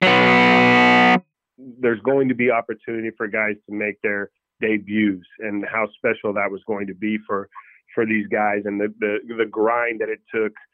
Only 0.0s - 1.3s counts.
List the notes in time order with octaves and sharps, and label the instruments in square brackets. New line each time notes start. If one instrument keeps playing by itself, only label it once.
[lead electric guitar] F#3 B3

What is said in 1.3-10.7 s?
there's going to be opportunity for guys to make their debuts and how special that was going to be for for these guys and the the, the grind that it took